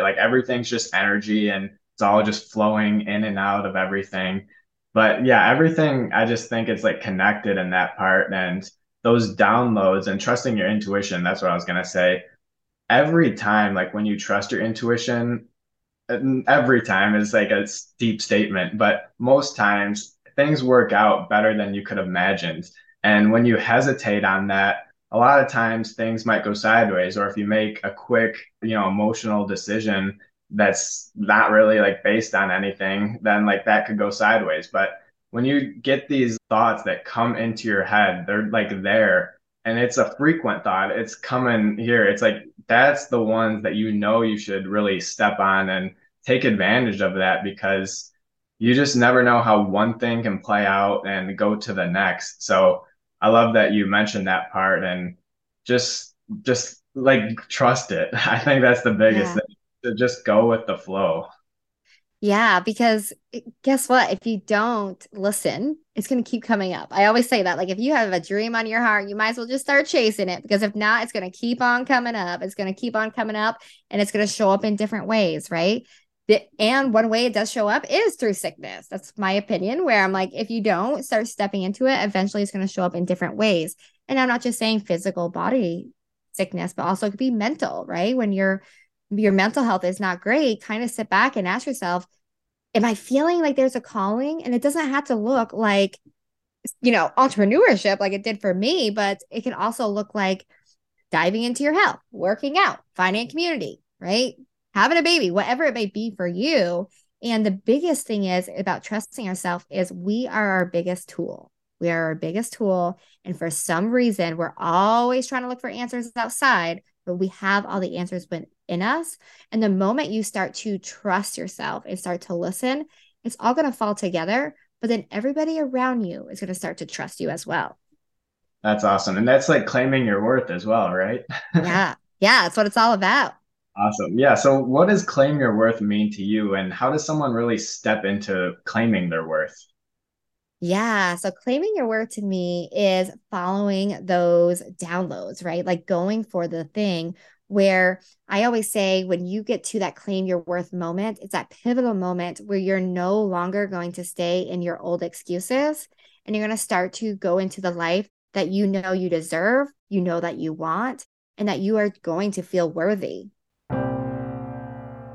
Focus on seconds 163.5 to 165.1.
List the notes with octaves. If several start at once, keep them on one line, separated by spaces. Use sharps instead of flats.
C2 A#2 G3 C4 G4